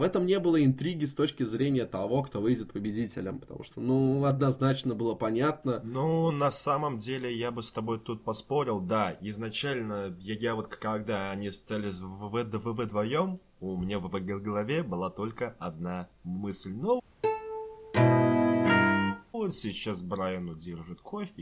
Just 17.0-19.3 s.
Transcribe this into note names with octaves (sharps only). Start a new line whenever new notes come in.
A4
G#2 B2 E4 D#5
G2 G#4 A#4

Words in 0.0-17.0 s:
этом не было интриги с точки зрения того, кто выйдет победителем, потому что, ну, однозначно было понятно. Ну, на самом деле, я бы с тобой тут поспорил, да, изначально, я, я вот когда они стали вдвоем, у меня в голове была только одна мысль. Ну,